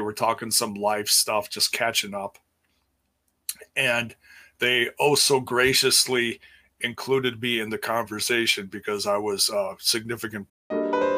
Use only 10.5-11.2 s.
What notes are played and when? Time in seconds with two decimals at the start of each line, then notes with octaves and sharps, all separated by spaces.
10.70 G3 A#3 D4 F#4 A4 D#5
10.93 B4
11.01 C5